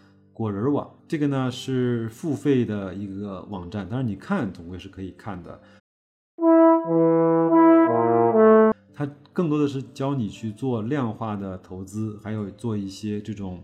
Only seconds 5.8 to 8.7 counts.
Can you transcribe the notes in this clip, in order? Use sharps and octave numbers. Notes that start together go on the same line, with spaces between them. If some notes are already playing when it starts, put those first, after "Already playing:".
E4
E3
E4
A#2
A3